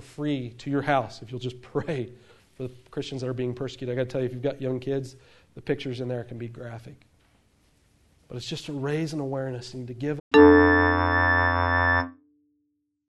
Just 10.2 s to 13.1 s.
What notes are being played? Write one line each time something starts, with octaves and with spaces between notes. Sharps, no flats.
F2 D4 A4 A5 A6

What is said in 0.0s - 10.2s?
free to your house if you'll just pray for the Christians that are being persecuted. I got to tell you, if you've got young kids, the pictures in there can be graphic. But it's just to raise an awareness and to give